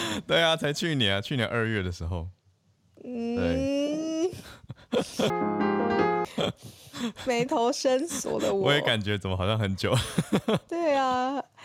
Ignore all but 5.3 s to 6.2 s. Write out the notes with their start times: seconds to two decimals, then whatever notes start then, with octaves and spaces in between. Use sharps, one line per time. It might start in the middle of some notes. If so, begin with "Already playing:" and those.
Already playing: F3 G#4
5.41 G#2
5.60 G#2 G4
5.80 A#3
5.90 G4
5.98 F3 G#4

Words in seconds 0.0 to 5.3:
对啊，才去年啊，去年二月的时候，嗯。